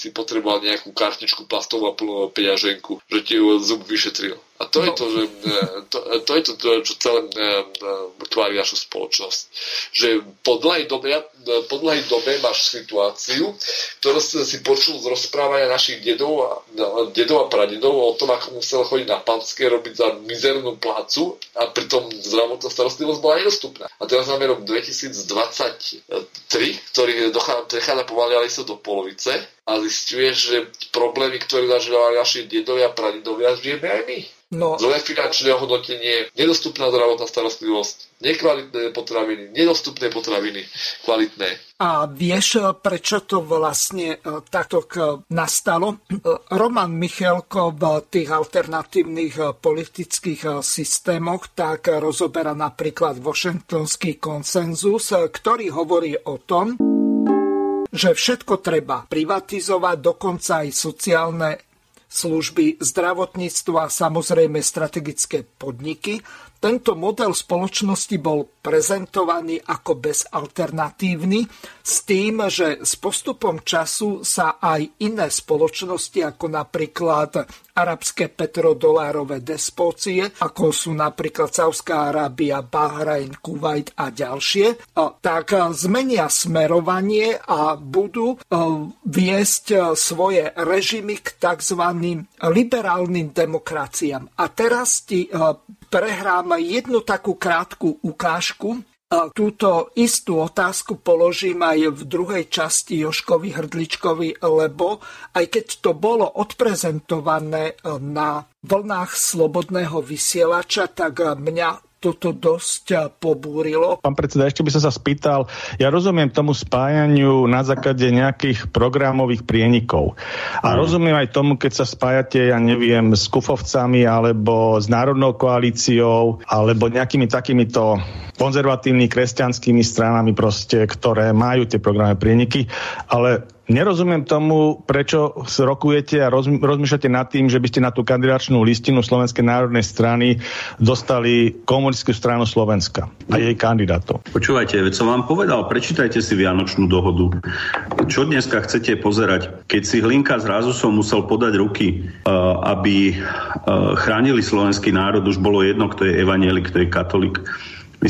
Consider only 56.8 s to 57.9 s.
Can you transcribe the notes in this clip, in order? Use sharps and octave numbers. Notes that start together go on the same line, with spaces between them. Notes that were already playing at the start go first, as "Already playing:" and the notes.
Already playing: A3 C#4 E4
D4 G4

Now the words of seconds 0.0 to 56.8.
si potreboval nejakú kartičku plastovú a plnú peňaženku, že ti zub vyšetril. A to, no. je to, že, e, to, to je to, čo celé tvári e, našu spoločnosť. Že po dlhej dobe, po dlhej dobe máš situáciu, ktorú si počul z rozprávania našich dedov a, dedov a pradedov o tom, ako musel chodiť na panské, robiť za mizernú plácu a pritom zdravotná starostlivosť bola nedostupná. A teraz máme rok 2023, ktorý prechádza pomaly ale do polovice a zistuješ, že problémy, ktoré zažívali naši dedovia a pradedovia, žijeme aj my. No. Zlé finančné hodnotenie, nedostupná zdravotná starostlivosť, nekvalitné potraviny, nedostupné potraviny, kvalitné. A vieš, prečo to vlastne e, takto nastalo? E, Roman Michelko v tých alternatívnych e, politických systémoch tak rozoberá napríklad Washingtonský konsenzus, ktorý hovorí o tom,